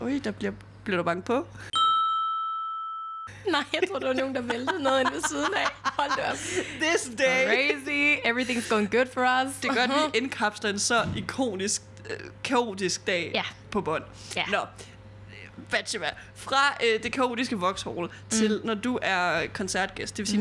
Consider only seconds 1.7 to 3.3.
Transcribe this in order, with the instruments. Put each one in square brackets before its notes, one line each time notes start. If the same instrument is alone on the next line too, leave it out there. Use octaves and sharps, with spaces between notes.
[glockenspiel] E6 G7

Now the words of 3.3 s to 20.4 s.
Nej, jeg tror, det var nogen, der væltede noget inde ved siden af. Hold det op. This day! Crazy. Everything's going good for us. Det er godt, vi indkapsler en så ikonisk, øh, kaotisk dag Ja. på bånd. Ja. Nå, Batsheba, fra øh, det kaotiske Vauxhall til når du er koncertgæst, det vil sige, mm.